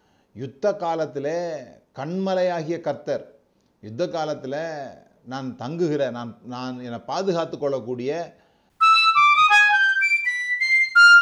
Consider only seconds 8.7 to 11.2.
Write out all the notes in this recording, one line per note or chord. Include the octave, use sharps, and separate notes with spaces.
E6
D6
D#6
G#5
G6
D7
B6
C7
F6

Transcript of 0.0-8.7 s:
யுத்த காலத்தில் கண்மலையாகிய கர்த்தர் யுத்த காலத்தில் நான் தங்குகிற நான் நான் என்னை பாதுகாத்து கொள்ளக்கூடிய